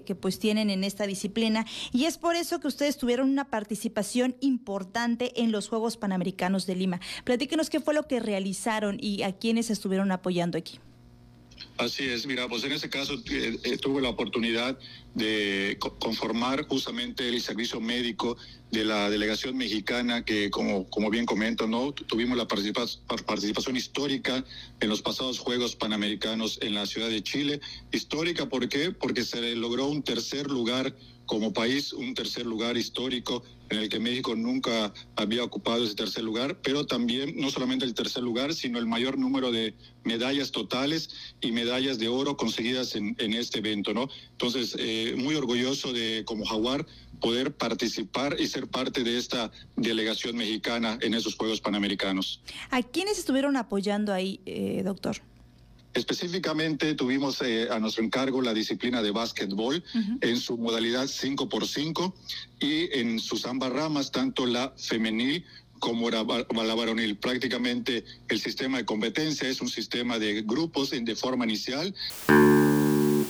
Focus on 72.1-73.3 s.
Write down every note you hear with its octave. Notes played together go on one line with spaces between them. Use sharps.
D2